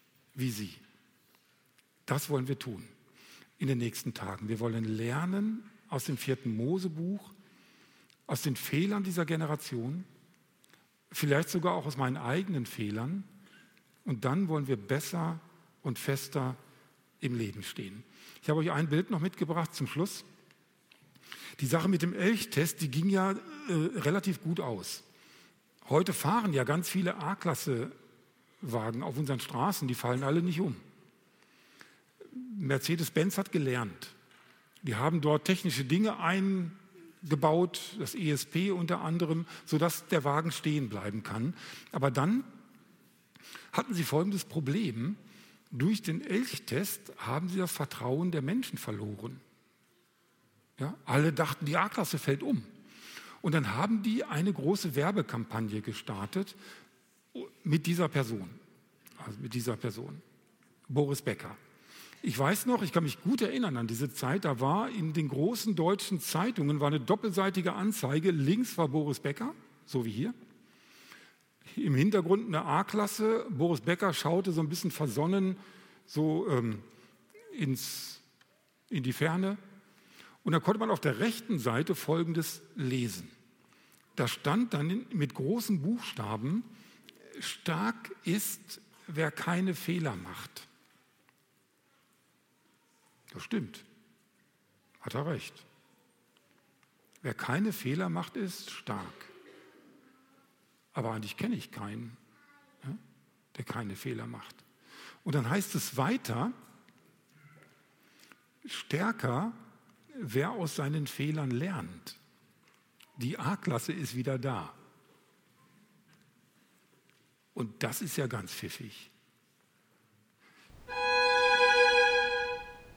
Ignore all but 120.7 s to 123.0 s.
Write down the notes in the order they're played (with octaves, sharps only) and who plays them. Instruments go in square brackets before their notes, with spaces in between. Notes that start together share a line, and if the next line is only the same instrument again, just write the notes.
[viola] B4 G#5